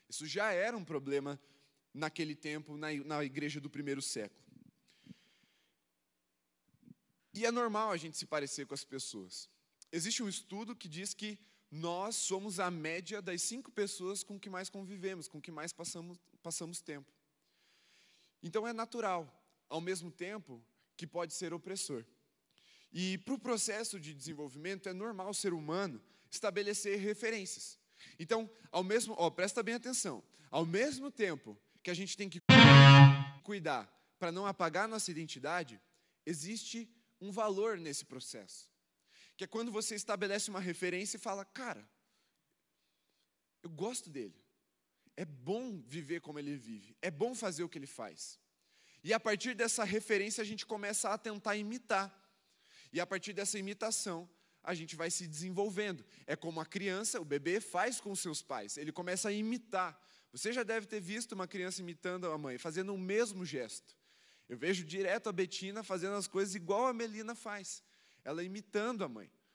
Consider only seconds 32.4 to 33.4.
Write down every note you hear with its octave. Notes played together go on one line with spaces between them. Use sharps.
C4
A#3
C#3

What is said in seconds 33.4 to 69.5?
cuidar para não apagar nossa identidade, existe um valor nesse processo. Que é quando você estabelece uma referência e fala, cara, eu gosto dele. É bom viver como ele vive. É bom fazer o que ele faz. E a partir dessa referência a gente começa a tentar imitar. E a partir dessa imitação, a gente vai se desenvolvendo. É como a criança, o bebê faz com seus pais, ele começa a imitar. Você já deve ter visto uma criança imitando a mãe, fazendo o mesmo gesto. Eu vejo direto a Betina fazendo as coisas igual a Melina faz, ela imitando a mãe.